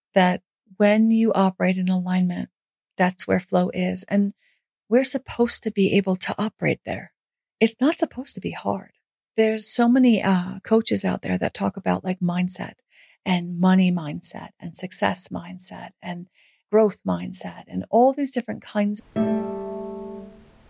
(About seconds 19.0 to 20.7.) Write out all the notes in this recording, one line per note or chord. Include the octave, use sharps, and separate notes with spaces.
G3 A3 E5